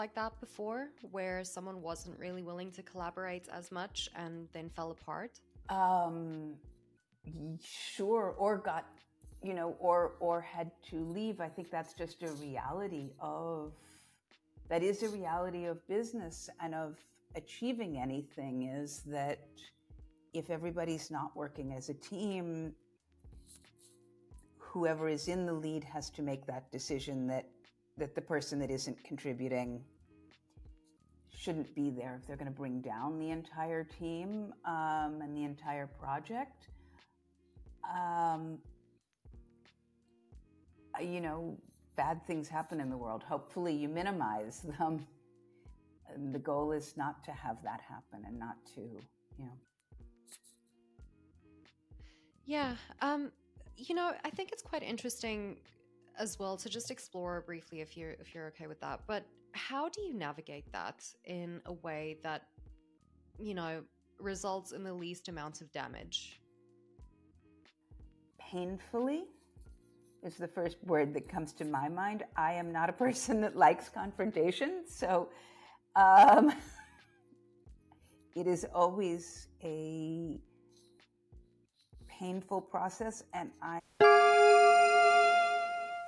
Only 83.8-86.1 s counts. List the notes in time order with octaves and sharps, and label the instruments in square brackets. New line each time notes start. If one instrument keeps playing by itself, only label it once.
[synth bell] G#4 D6 [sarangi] F5